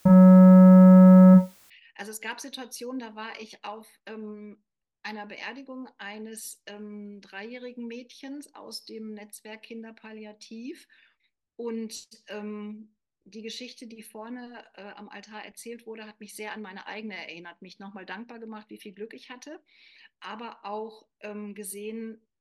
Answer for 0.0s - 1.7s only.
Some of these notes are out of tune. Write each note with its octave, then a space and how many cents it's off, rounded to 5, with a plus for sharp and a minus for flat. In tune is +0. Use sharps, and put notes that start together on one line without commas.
F#3 +5